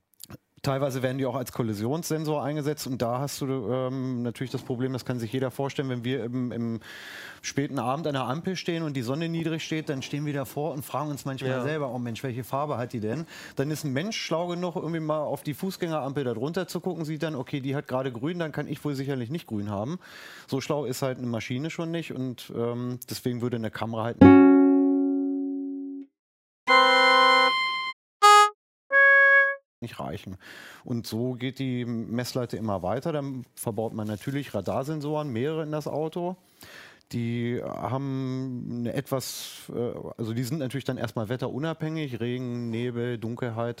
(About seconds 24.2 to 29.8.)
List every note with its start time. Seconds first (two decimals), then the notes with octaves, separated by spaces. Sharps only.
24.21 C#4 F#4
26.69 C4 B4 C6
28.23 G#4
28.93 C#5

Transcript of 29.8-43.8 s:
nicht reichen. Und so geht die Messleite immer weiter. Dann verbaut man natürlich Radarsensoren, mehrere in das Auto. Die haben eine etwas, äh, also die sind natürlich dann erstmal wetterunabhängig, Regen, Nebel, Dunkelheit,